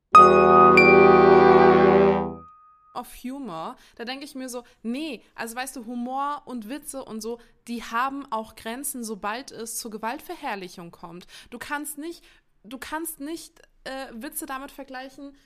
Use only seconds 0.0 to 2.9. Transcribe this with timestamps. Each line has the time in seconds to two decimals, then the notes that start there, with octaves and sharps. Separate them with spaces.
0.15 E2 G3 F#4 D#6
0.77 G4 D7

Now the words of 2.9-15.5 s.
of Humor, da denke ich mir so, nee, also weißt du, Humor und Witze und so, die haben auch Grenzen, sobald es zur Gewaltverherrlichung kommt. Du kannst nicht, du kannst nicht äh, Witze damit vergleichen.